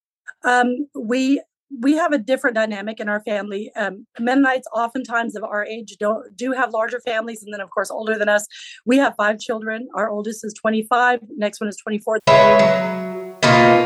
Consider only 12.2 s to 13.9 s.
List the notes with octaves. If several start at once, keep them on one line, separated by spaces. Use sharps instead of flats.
G#3 B4 C#5 E5
F#3
B2 A#3 D#4 F4